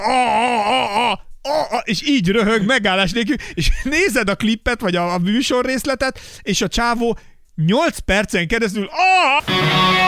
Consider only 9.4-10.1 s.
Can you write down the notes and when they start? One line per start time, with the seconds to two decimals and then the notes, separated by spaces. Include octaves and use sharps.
9.49 F#3
9.62 D#3
9.71 F#3
9.91 F#4